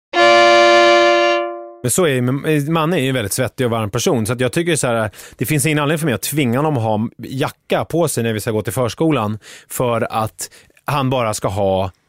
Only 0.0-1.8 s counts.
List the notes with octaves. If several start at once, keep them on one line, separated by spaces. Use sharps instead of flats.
F4 D5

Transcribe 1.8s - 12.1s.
Men så är men Manne är ju en väldigt svettig och varm person, så jag tycker så här, det finns ingen anledning för mig att tvinga honom att ha jacka på sig när vi ska gå till förskolan, för att han bara ska ha